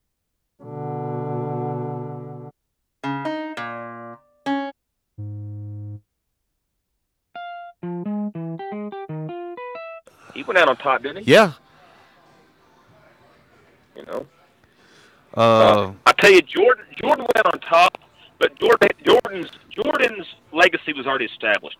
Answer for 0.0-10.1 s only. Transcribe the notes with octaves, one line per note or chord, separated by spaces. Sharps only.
B2 D3
C#3
D#4
A#2
C#4
G#2
F5
F3
G#3
E3
G4
G#3
G4
D#3
F4
B4
E5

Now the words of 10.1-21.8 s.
He went out on top, didn't he? Yeah. You know. Uh, I tell you, Jordan Jordan went out on top, but Jordan Jordan's Jordan's legacy was already established.